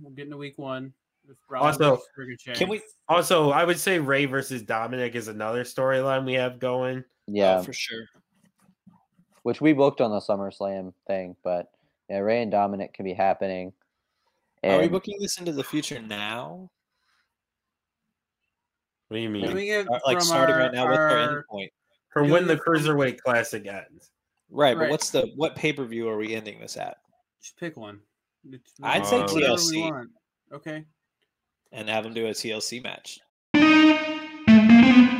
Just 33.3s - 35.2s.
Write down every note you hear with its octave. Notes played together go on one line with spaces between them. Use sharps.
D4
D#4
A3
A#3
C4
B3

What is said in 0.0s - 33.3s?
We'll get into week one. With Braun Also. Can we? Also, I would say Rey versus Dominic is another storyline we have going. Yeah, Oh, for sure. which we booked on the SummerSlam thing, but yeah, Rey and Dominic can be happening. Are we booking this into the future now? What do you mean? we get like starting our, right now? What's our end our- point? For when the Cruiserweight Classic ends. Right, but what's the what pay per view are we ending this at? Just pick one. It's- I'd say whatever TLC. Okay. And have them do a TLC match.